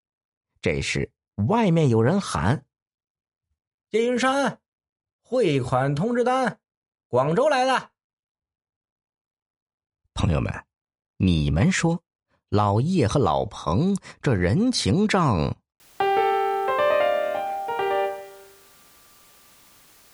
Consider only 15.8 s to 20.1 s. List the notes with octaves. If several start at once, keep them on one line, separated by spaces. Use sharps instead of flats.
G4
A4
C5
D5
D#5
F5
G5
A#4
G4
D5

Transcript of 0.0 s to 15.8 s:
这时，外面有人喊：“金云山，汇款通知单，广州来的。”朋友们，你们说，老叶和老彭这人情账